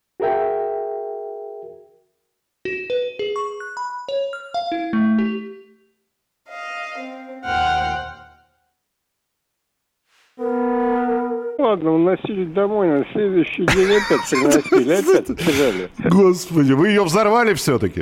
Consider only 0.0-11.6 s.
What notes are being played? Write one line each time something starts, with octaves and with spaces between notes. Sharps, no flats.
F#4 G#4 A#4 E5 G5
F#4
B4
G#4
C#6
F#6
B5
C#5
F6
F5
E4
A3
G4
D#5 F5
C4
D#2 A#2 C5 F#5 G5 F6
B3 A#4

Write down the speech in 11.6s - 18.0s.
ладно, уносили домой, на следующий день опять приносили, опять стреляли. Господи, вы ее взорвали все-таки?